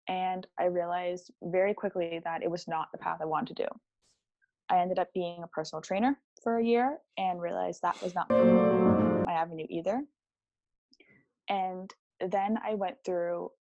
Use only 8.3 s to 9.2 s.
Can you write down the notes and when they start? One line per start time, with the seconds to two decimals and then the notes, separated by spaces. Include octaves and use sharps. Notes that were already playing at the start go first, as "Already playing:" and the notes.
Already playing: A#2 C5 D5
8.39 F#3 A3
8.54 A#2
8.71 F#3 A3
8.86 G#2
9.02 F3 G#3